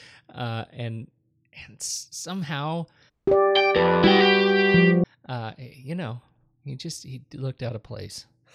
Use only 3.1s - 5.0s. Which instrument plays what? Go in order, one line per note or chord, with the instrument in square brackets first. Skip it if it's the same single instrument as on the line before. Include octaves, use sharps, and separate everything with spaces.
[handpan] G4 D5
[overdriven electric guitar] G5
[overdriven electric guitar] F2 [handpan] B4
[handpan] G3 F#4 [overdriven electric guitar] E4 G5
[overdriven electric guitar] G4
[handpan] F3